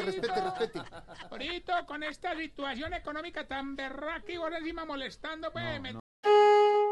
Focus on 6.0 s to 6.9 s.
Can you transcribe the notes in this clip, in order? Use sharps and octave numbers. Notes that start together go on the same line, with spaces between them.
G#4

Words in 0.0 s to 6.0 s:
respete, respete. Ahorita, con esta situación económica tan berraca y vos encima molestando, pues, No, me no,